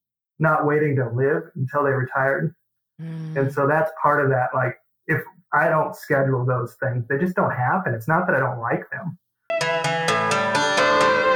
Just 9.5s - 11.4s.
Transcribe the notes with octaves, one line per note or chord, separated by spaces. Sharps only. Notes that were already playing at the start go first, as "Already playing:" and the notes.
Already playing: E5
E3
E3
A2
G3
D4
A2 C5
G3